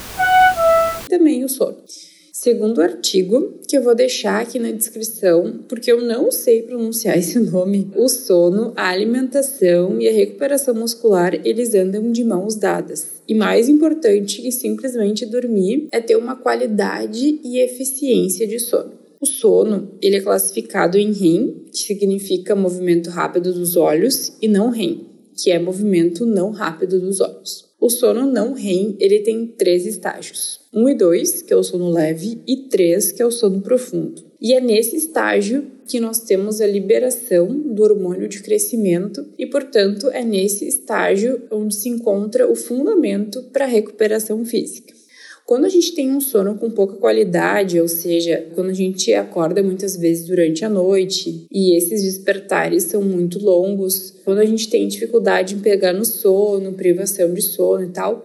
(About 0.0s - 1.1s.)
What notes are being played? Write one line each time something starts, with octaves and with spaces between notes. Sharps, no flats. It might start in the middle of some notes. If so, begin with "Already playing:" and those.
F#5
E5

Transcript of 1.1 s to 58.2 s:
também o sono. Segundo artigo, que eu vou deixar aqui na descrição, porque eu não sei pronunciar esse nome, o sono, a alimentação e a recuperação muscular, eles andam de mãos dadas. E mais importante que simplesmente dormir é ter uma qualidade e eficiência de sono. O sono, ele é classificado em REM, que significa movimento rápido dos olhos, e não REM, que é movimento não rápido dos olhos. O sono não REM, ele tem três estágios. 1 e 2, que é o sono leve, e 3, que é o sono profundo. E é nesse estágio que nós temos a liberação do hormônio de crescimento e, portanto, é nesse estágio onde se encontra o fundamento para a recuperação física. Quando a gente tem um sono com pouca qualidade, ou seja, quando a gente acorda muitas vezes durante a noite e esses despertares são muito longos, quando a gente tem dificuldade em pegar no sono, privação de sono e tal,